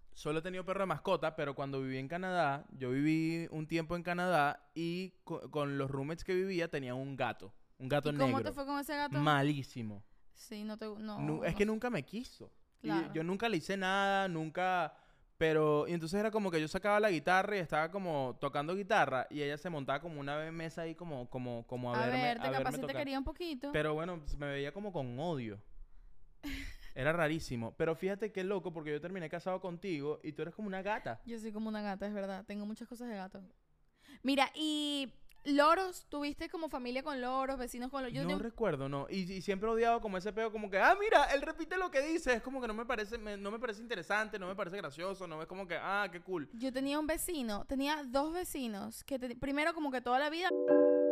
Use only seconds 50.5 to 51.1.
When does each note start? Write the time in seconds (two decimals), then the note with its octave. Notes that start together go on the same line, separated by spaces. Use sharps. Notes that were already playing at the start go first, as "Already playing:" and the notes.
Already playing: D4 F#4 B4 D5
50.68 D4 F#4 B4 D5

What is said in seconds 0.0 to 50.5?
Solo he tenido perro de mascota, pero cuando viví en Canadá, yo viví un tiempo en Canadá y co- con los roommates que vivía tenía un gato. Un gato ¿Y negro. cómo te fue con ese gato? Malísimo. Sí, no te... No, Nu- es no que nunca me quiso. Y Claro. yo nunca le hice nada, nunca... Pero... Y entonces era como que yo sacaba la guitarra y estaba como tocando guitarra y ella se montaba como una mesa ahí como, como, como a, A, verme, ver, te a capaz si te tocar. quería un poquito. Pero bueno, pues, me veía como con odio. Era rarísimo. Pero fíjate qué loco, porque yo terminé casado contigo y tú eres como una gata. Yo soy como una gata, es verdad. Tengo muchas cosas de gato. Mira, y loros, ¿tuviste como familia con loros, vecinos con loros? Yo no tengo- recuerdo, no. Y, y siempre he odiado como ese pedo, como que, ah, mira, él repite lo que dice. Es como que no me parece, me- no me parece interesante, no me parece gracioso, no es como que, ah, qué cool. Yo tenía un vecino, tenía dos vecinos, que te- primero como que toda la vida